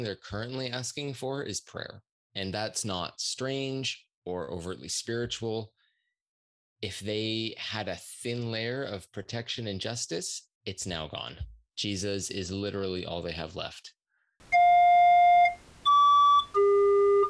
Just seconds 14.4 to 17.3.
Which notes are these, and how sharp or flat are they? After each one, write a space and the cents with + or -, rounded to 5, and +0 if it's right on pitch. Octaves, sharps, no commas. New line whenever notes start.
F5 +15
D6 -35
G4 +45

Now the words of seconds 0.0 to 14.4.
they're currently asking for is prayer. And that's not strange or overtly spiritual. If they had a thin layer of protection and justice, it's now gone. Jesus is literally all they have left.